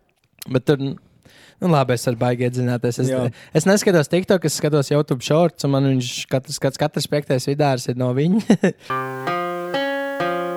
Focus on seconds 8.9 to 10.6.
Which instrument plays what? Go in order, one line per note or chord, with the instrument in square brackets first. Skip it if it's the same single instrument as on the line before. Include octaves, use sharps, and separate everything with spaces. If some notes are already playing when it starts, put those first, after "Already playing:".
Already playing: [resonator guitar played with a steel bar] C3
F3
C#4
F3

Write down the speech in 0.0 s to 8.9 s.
Bet tur, nu, labi, es varu baigi iedzināties. Es, Jā. es neskatos TikTok, es skatos YouTube shorts, un man viņš katrs, katrs, katrs piektais vidārs ir no viņa.